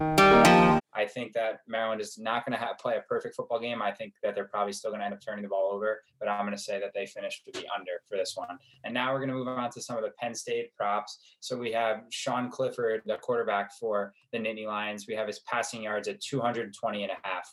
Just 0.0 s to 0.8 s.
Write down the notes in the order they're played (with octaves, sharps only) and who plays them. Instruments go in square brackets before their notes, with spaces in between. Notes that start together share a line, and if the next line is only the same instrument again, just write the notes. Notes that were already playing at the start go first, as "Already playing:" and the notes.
Already playing: [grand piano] D#3
[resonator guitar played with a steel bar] G3
[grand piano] A#3 D#4 G4 A#4
[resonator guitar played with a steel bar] F3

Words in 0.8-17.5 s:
I think that Maryland is not going to play a perfect football game. I think that they're probably still going to end up turning the ball over, but I'm going to say that they finished to be under for this one. And now we're going to move on to some of the Penn State props. So we have Sean Clifford, the quarterback for the Nittany Lions. We have his passing yards at 220 and a half.